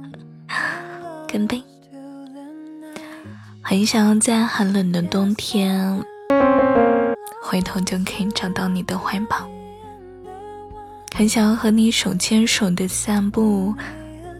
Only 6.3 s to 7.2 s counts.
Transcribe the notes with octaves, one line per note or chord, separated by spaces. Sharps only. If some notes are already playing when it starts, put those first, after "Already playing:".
Already playing: C#4
C4
C4
A#3